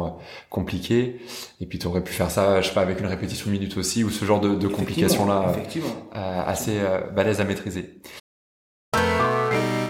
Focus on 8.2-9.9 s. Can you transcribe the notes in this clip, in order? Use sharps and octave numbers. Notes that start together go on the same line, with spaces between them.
F2 A3 B3 A#4 E6 G6
B2 C6 D6
B2 G3 D#4 C7 D7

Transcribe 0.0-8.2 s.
euh, compliquée. Et puis tu aurais pu faire ça, je sais pas, avec une répétition de minutes aussi, ou ce genre de, de complications là, euh, assez balèze à maîtriser.